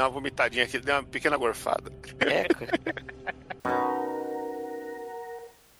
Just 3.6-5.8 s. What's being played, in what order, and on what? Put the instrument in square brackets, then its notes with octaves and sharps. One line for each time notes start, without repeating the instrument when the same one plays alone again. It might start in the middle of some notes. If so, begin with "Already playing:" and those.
[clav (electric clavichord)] B2 [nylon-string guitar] C#4 D#4 [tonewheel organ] A#4 F#5 A#5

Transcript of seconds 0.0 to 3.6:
uma vomitadinha aqui, deu uma pequena gorfada. É, cara.